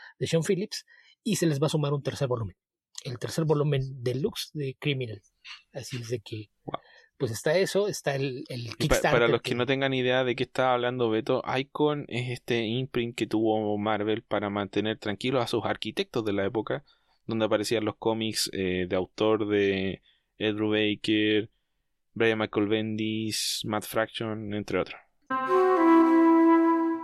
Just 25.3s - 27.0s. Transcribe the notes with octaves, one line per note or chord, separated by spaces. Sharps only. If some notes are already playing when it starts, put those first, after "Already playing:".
Already playing: C4
F#4
E4
E4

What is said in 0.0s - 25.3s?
de Sean Phillips, y se les va a sumar un tercer volumen, el tercer volumen deluxe de Criminal. Así es de que, wow. pues está eso, está el, el Kickstarter. Para, los que, que no tengan idea de qué está hablando Beto, Icon es este imprint que tuvo Marvel para mantener tranquilos a sus arquitectos de la época, donde aparecían los cómics eh, de autor de Ed Brubaker, Brian Michael Bendis, Matt Fraction, entre otros.